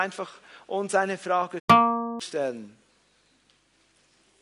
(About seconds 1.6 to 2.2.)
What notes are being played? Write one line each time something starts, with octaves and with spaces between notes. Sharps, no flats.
A#3